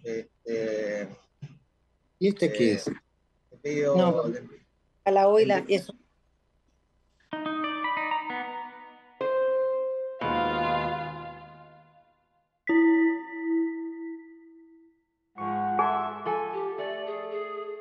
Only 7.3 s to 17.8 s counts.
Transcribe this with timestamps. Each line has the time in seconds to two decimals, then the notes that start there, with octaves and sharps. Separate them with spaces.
7.33 D#4
7.46 D#4
7.64 D5
7.84 B5
7.97 D#4
8.11 A#5
8.30 B3
9.21 C5
10.21 D#2 B2 G#3 F4 F5 C6
12.67 E4 B6
15.38 G#2 F3 G#3 F#5 C#6
15.79 G#4 A4 E5 G#5 A5 C6
16.25 F3 A4 G#5
16.53 G4
16.78 A3 D5
17.06 G#4
17.31 G#4